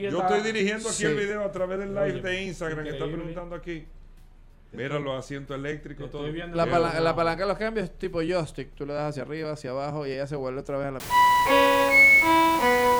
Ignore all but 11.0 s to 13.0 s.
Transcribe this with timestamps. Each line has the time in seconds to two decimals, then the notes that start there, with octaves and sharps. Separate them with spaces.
11.12 B5
11.47 C#4 B4
11.91 C#7
12.23 E4
12.61 B3 B4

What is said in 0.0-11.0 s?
yo esta- estoy dirigiendo aquí Sí. el video a través del live Oye, de Instagram que está preguntando aquí. Mira los asientos eléctricos, Estoy todo. viendo La, Viejo, pala- no. la palanca de los cambios es tipo joystick. Tú le das hacia arriba, hacia abajo y ella se vuelve otra vez a la